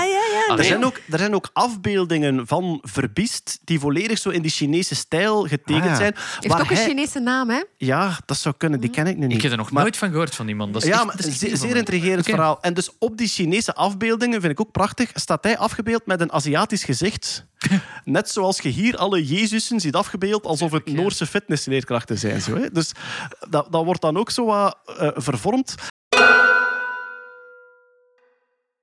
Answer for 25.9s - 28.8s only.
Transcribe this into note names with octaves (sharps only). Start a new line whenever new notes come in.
B4 F6